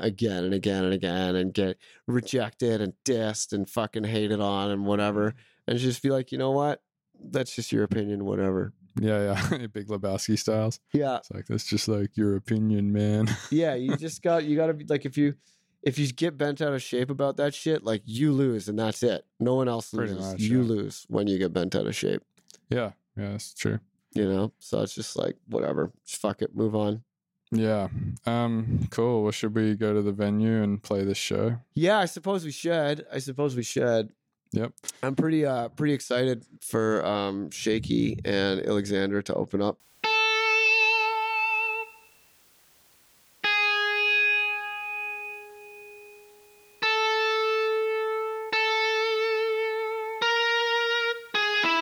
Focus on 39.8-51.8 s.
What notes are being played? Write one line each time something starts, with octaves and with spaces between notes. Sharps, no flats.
A4
G#4
A4
A4
A#4
G#4
E4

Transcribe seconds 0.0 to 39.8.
again and again and again and get rejected and dissed and fucking hated on and whatever. And just be like, you know what? That's just your opinion, whatever. Yeah, yeah, Big Lebowski styles. Yeah. It's like that's just like your opinion, man. yeah, you just got you got to be like if you if you get bent out of shape about that shit, like you lose and that's it. No one else loses. much, you yeah. lose when you get bent out of shape. yeah, yeah, that's true. You know, so it's just like whatever. Just fuck it, move on. Yeah. Um. Cool. Well, should we go to the venue and play this show? Yeah, I suppose we should. I suppose we should. Yep. I'm pretty uh pretty excited for um Shaky and Alexander to open up.